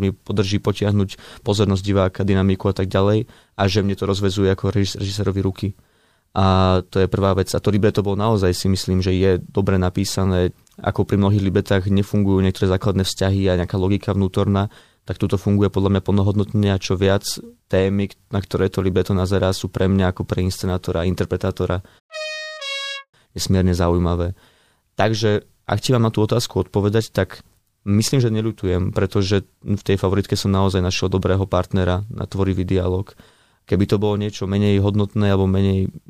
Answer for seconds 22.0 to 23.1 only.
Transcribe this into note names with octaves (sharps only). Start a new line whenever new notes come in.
D#5
C#5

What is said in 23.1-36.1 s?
nesmierne zaujímavé. Takže ak ti mám na tú otázku odpovedať, tak myslím, že neľutujem, pretože v tej favoritke som naozaj našiel dobrého partnera na tvorivý dialog. Keby to bolo niečo menej hodnotné alebo menej